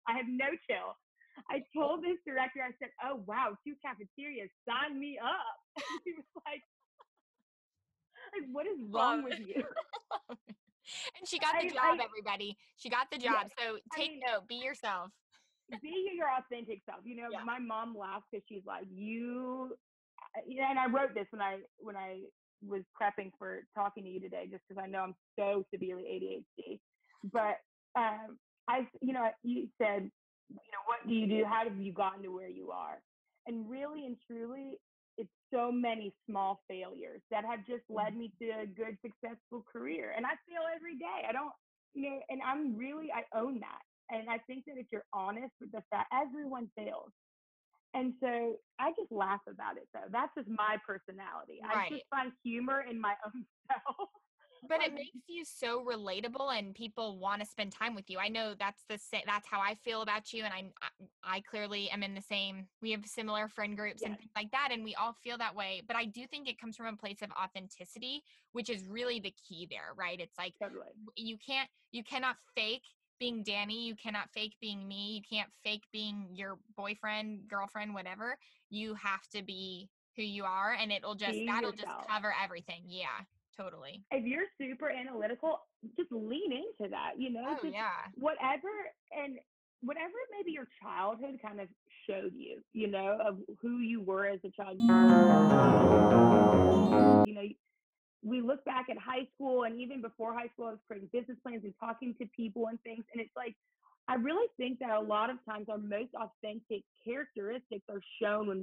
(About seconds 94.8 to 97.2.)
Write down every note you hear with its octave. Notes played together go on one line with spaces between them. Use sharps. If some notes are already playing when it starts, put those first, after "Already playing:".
Already playing: A#3
F#3
F3 G#3
D#3
C#3 F#3
B2
F3
G#2
F#2 F#3
G#2
A#2
G#2
F#2
G#3
B3
G#2
C#4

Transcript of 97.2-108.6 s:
You know, we look back at high school and even before high school, I was creating business plans and talking to people and things. And it's like, I really think that a lot of times our most authentic characteristics are shown when